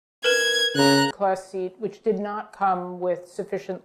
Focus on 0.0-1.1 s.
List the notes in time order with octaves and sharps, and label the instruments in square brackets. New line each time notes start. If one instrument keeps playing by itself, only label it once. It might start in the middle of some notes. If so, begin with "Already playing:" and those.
[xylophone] A#4 B4 E7 [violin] G#6
[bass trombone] C#3 [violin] A#5 F#6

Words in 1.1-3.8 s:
class seat, which did not come with sufficient